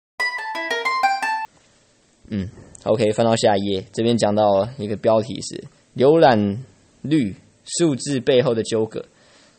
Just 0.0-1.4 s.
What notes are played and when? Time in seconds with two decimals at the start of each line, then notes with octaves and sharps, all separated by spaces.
0.20 B5
0.38 A5
0.55 E4
0.71 A#4
0.85 C6
1.03 G5
1.22 A5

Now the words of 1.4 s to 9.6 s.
嗯，OK，翻到下一页，这边讲到一个标题是 “浏览率数字背后的纠葛”。